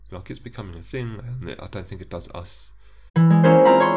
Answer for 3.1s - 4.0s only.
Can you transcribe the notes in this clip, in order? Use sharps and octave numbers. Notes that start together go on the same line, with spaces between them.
E3
G#3
A#3 C#4 E4 G#4 A#4 C5
C4 F4 E5 A#5 B5
C#5 C6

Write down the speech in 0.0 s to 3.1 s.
Like it's becoming a thing, and I don't think it does us